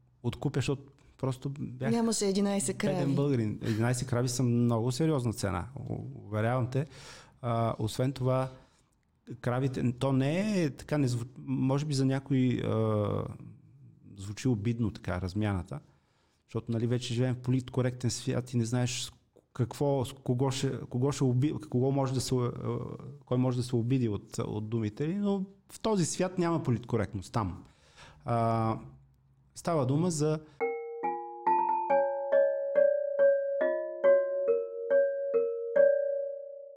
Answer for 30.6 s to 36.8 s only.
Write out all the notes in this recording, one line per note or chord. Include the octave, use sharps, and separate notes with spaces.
A#4 G5
F4 G#5
F4 A5
A#5
A5
C#5 G#5
C#5 D#5
C#5 D5
C#5
F4 D#5
F#4 C#5
A#4
C#5
A#4
C#5 D5